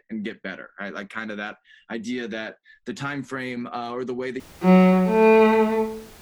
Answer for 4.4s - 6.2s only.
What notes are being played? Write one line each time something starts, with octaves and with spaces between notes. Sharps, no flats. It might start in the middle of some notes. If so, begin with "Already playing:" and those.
F#3
A3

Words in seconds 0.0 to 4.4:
and get better. Right, like kind of that idea that the time frame uh, or the way that